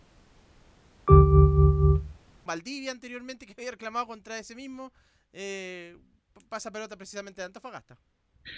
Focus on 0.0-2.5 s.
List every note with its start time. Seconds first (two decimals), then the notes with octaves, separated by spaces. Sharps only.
1.08 A#1 D#2 D3 G4 D6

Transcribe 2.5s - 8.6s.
Valdivia anteriormente que había reclamado contra ese mismo eh, pasapelota precisamente de Antofagasta.